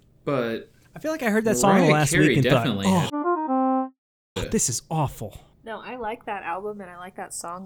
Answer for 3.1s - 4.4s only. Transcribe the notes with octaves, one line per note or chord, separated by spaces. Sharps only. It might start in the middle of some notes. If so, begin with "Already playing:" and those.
D4
F4
D#4
C4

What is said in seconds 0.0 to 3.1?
but I feel like I heard that song Mariah last Carey week and definitely thought,